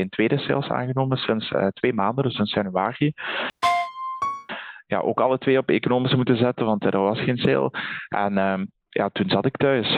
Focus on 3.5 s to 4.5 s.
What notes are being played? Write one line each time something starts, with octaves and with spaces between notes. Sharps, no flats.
F5 C6
C#6